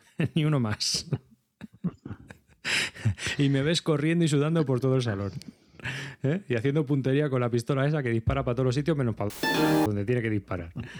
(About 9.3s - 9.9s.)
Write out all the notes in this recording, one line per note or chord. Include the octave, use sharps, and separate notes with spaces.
A5
D#3 G3 A#3 G#5